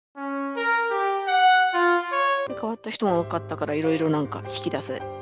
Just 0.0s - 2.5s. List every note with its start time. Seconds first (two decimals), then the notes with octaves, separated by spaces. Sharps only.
0.17 C#4
0.56 A#4
0.90 G4
1.28 F#5
1.74 F4
2.12 C#5